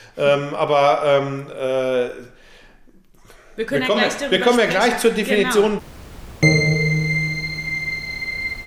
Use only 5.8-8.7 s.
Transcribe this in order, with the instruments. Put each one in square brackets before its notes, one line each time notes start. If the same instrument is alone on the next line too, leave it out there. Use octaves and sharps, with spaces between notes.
[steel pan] D#3 [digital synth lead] C7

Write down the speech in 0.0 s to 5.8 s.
Ähm, aber ähm, äh, Wir können wir kommen, ja ja, gleich wir kommen ja gleich zur Definition, Genau.